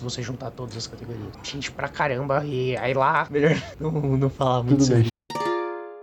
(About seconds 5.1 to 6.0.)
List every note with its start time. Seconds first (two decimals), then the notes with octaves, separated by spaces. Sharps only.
5.30 A#5
5.35 D5
5.40 G#4
5.45 F4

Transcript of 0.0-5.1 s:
se você juntar todas as categorias. Gente pra caramba, e aí lá, melhor não, não falar muito Tudo sobre bem.